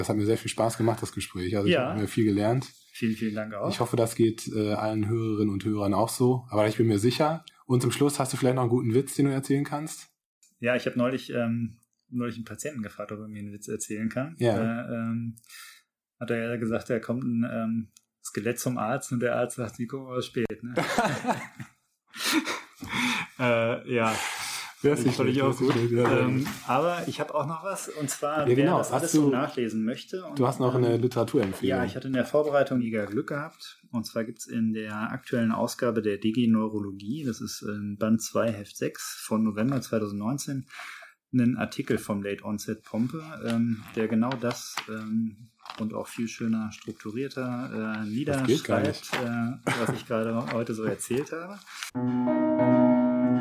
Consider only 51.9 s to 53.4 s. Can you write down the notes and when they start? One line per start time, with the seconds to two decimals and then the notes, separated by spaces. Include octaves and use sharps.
51.95 B2
52.27 D#4
52.59 B2 D#4
53.23 B2